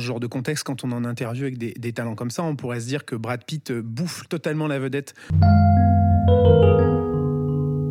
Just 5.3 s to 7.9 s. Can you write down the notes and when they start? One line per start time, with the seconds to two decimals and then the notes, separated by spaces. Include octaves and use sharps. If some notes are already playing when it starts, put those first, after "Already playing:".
Already playing: F#2 D#3
5.42 G#3 F5
5.77 B3
6.11 F2
6.28 B4
6.45 D#3 A#4
6.63 G#4
6.79 B3
7.14 D3
7.48 D3